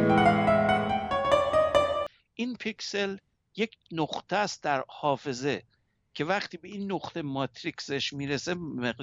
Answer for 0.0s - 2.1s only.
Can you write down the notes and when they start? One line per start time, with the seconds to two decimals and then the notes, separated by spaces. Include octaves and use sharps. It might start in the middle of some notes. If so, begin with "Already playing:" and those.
Already playing: A2 E3 G#3 B3
0.10 G5
0.18 F#5
0.26 F5
0.47 E5
0.69 F#5
0.89 G5
1.11 C#5
1.25 C#5
1.32 D5
1.53 D#5
1.75 D5